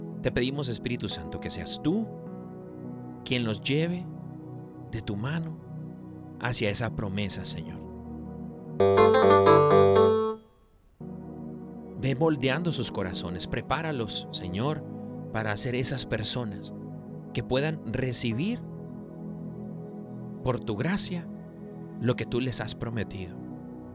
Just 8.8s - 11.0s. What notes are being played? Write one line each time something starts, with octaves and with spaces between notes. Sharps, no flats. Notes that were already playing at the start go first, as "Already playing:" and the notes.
Already playing: G2
A3 F4
C4
G2
D4
D3 E4
G2
A3